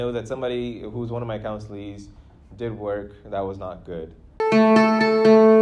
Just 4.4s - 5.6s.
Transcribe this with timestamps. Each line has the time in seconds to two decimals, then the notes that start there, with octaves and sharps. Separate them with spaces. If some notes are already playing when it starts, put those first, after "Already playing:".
Already playing: A4
4.52 A3
4.76 A4
5.01 A4
5.25 A3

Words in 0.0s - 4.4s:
know that somebody who's one of my counselees did work that was not good.